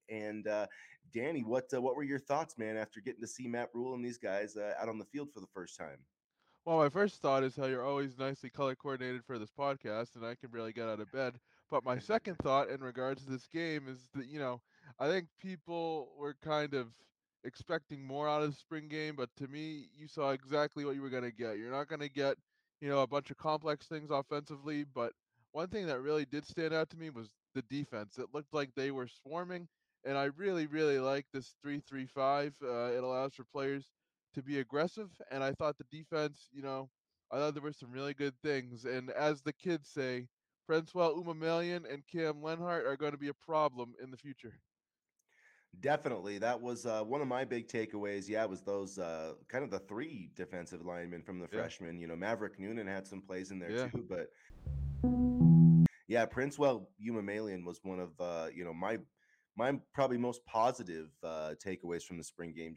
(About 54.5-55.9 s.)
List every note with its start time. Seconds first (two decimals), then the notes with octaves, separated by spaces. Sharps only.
54.66 C#2
55.04 B3
55.41 E3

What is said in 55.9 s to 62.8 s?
yeah, Princewell Umanmielen was one of uh, you know my my probably most positive uh, takeaways from the spring game.